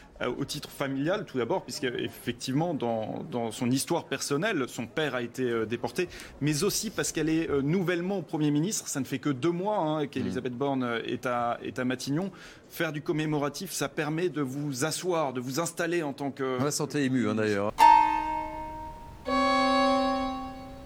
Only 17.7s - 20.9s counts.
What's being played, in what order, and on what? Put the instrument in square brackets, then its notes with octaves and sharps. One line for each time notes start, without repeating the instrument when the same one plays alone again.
[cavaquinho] D#4 A5 A#5 C6
[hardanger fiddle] C4 C#5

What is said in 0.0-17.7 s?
Euh, au titre familial, tout d'abord, puisque effectivement, dans, dans, son histoire personnelle, son père a été euh, déporté, mais aussi parce qu'elle est nouvellement Premier ministre. Ça ne fait que deux mois hein, qu'Elisabeth mm. Borne est à, est à Matignon. Faire du commémoratif, ça permet de vous asseoir, de vous installer en tant que. On la sentait ému hein, d'ailleurs.